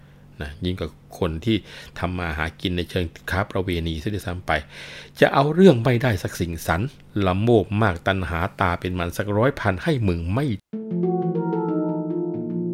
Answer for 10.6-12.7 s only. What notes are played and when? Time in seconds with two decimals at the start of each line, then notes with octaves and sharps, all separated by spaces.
10.73 A3
10.91 F3
11.03 F#4
11.22 E3
11.35 A#4
11.53 A4
11.68 D#4
11.89 E3
12.10 F4
12.34 A#2
12.50 F3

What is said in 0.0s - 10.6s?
นะยิ่งกว่าคนที่ทำมาหากินในเชิงค้าประเวณีซะด้วยซ้ำไปจะเอาเรื่องไม่ได้สักสิ่งสันละโมบมากตันหาตาเป็นมันสักร้อยพันให้มึงไม่